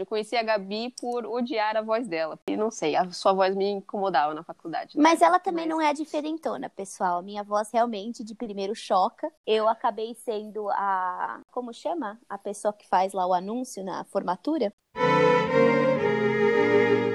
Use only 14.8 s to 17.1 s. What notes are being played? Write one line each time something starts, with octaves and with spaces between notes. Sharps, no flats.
D3 F3 G#3 C4 A4 B4
D3 G3 A#3 C#4 A#4 C5
C3 E3 A3 G#4 A#4
A#2 G3 B3 D4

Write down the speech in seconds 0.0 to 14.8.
Eu conheci a Gabi por odiar a voz dela. E não sei, a sua voz me incomodava na faculdade. Né? Mas ela também Mas... não é diferentona, pessoal. Minha voz realmente, de primeiro, choca. Eu acabei sendo a. Como chama? A pessoa que faz lá o anúncio na formatura.